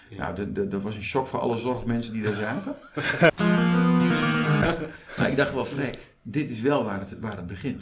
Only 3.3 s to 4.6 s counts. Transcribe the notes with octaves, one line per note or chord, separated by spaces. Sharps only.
F3 G#3
A#3
B3
F3
D#3 A#3
A#3
A#3
D3 G#3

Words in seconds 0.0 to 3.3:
Nou, dat- dat- dat was een shock voor alle zorgmensen die daar zaten.